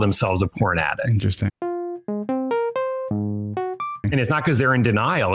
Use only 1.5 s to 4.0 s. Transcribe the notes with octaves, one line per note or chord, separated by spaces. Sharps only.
F4
G#3
C4
A#4
C5
G#2
F#4
D6